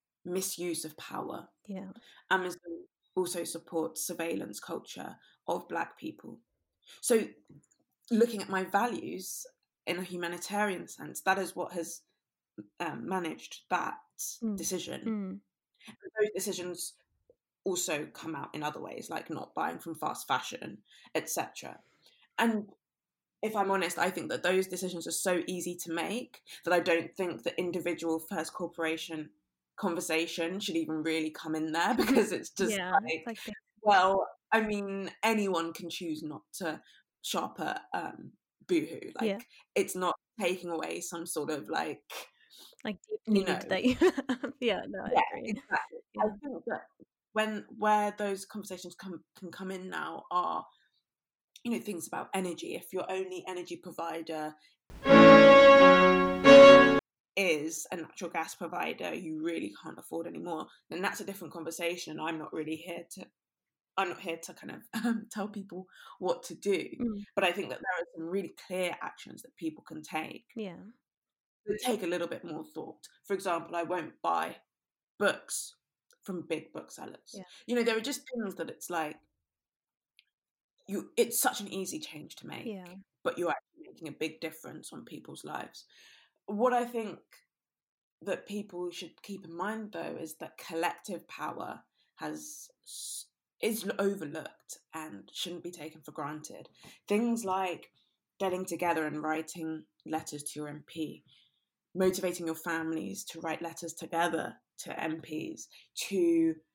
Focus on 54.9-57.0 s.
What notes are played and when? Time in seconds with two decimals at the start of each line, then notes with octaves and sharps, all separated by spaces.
55.06 E3 A3 C#4 D4 C#5
55.76 F#3 C#4
56.45 D3 F#3 B3 C#4 C#5